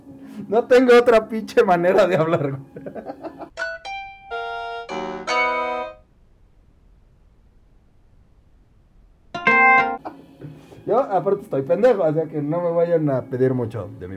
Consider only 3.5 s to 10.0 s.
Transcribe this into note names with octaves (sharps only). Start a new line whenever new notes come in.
E5 F6 F#6
G5
A#4 F5
D#2 F#3 D5
B3 E4 C5 D#5 F#5 E6
F4
A#3 C4 C5
F4 A#4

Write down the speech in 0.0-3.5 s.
No tengo otra pinche manera de hablar.